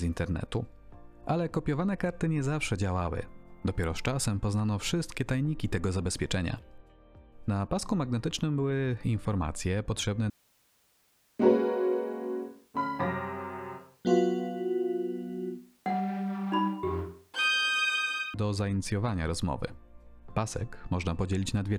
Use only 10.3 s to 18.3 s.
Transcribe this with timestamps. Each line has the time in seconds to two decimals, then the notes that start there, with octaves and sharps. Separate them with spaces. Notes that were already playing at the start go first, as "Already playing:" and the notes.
11.39 G#3 A#3 C#4 F#4 A#4 B4
12.74 D2 C#4 B5 F6
12.99 F#2 C3 G3 C#5 D6 A#6
14.05 F#3 B3 F4 F#4
15.86 G3 F#5
16.52 D#4 B5
16.83 F2 G4
17.34 D#6 G6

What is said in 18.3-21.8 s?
do zainicjowania rozmowy. Pasek można podzielić na dwie